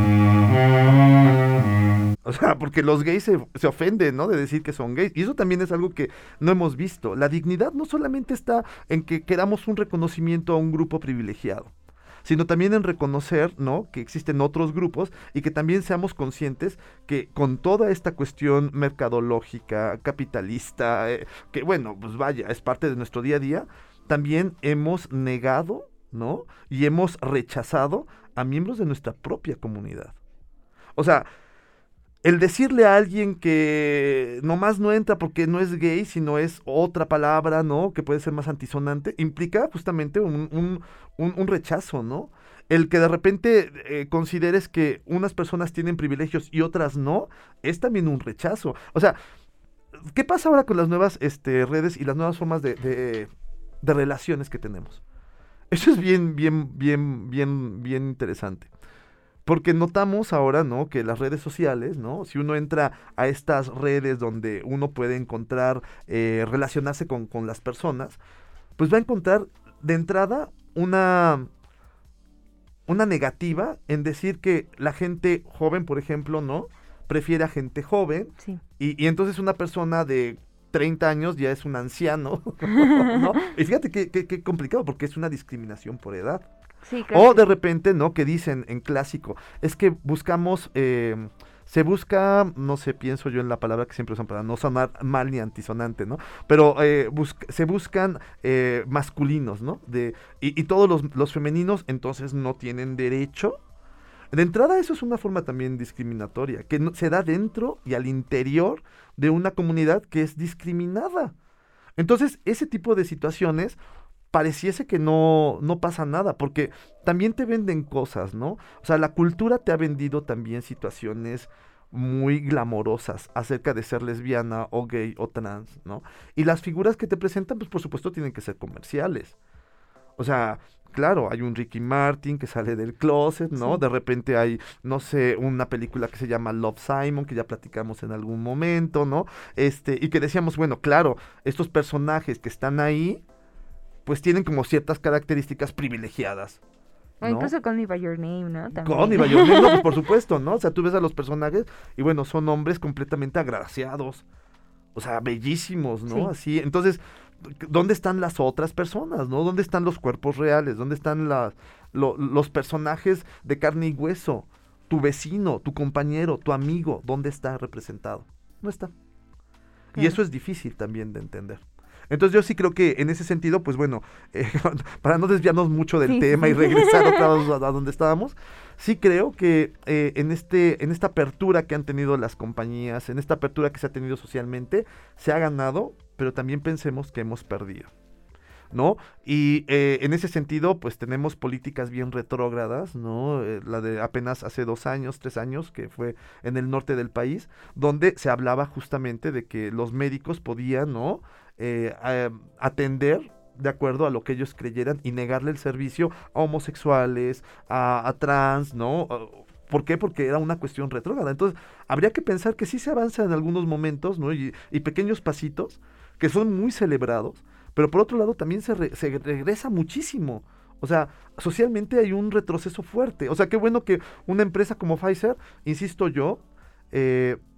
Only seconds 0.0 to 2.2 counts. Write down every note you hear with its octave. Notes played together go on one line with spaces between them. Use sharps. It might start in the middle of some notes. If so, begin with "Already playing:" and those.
Already playing: G#2
C3
C#3
C3
G#2